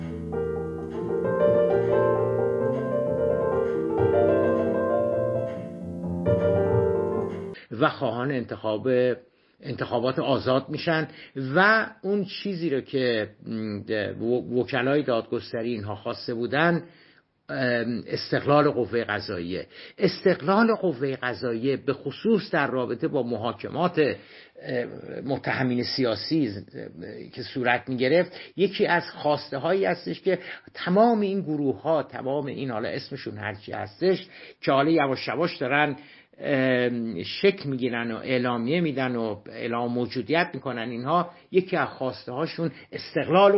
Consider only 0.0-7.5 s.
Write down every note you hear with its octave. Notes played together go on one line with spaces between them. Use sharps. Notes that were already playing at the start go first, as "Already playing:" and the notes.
Already playing: E2
A3
A3 G4 A#4
E3 G4
A#3 G4
F4 A4
F3
G4 A#4
F3 A4 C5
A#4 D5
F3
A#4 D5
A#2 G4 A#4
D5
A#2 A4 C5
A#2 G4 A#4
A#3 G4 A#4
C3 A4 C5
C5 E5
G3
A#4 D5
E2 A4 C5
A#4 D5
G3 C5 E5
A4 C5
A#3 G4 A#4
E3
A4
G2 G4 A#4
D5 F5
E3
C5 E5
A#3 C5 E5
C5 E5
G3
C5 E5
A#2 D5 F5
A#2 C5 E5
D3 C5 E5
F3
F2
F2
G2 A#4 D5
A#4 D5
G2
G4
A4
G2 G4 A#4
A3 F4 A4
F4
F3 G4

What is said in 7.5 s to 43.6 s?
و خواهان انتخاب انتخابات آزاد میشن و اون چیزی رو که وکلای دادگستری اینها خواسته بودن استقلال قوه قضاییه. استقلال قوه قضاییه به خصوص در رابطه با محاکمات متهمین سیاسی که صورت می گرفت یکی از خواسته هایی هستش که تمام این گروه ها تمام این حالا اسمشون هرچی هستش که حالا یواش یواش دارن شک می‌گیرن و اعلامیه میدن و اعلام موجودیت می‌کنن اینها یکی از خواسته هاشون استقلال